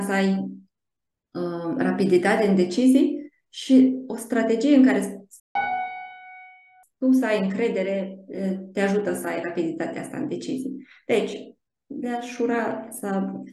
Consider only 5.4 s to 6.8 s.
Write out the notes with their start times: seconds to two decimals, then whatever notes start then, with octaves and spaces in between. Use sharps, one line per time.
5.55 F#5